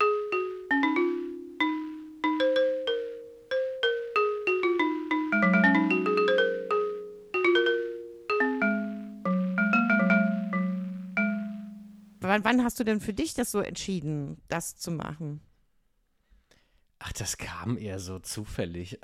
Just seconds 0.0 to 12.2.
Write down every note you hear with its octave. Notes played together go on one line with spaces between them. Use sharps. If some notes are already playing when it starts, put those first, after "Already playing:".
G#4
F#4
C#4
D#4
F4
D#4
D#4
C5
C5
A#4
C5
A#4
G#4
F#4
F4
D#4
D#4
G#3
F#3
G#3
C#4
D#4
F#4
G#4
G#4
C5
A#4
G#4
F#4
F4
A#4
A#4
G#4
C4
G#3
F#3
G#3
A#3
G#3
F#3
G#3
F#3
G#3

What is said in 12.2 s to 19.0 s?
Wann, wann hast du denn für dich das so entschieden, das zu machen? Ach, das kam eher so zufällig.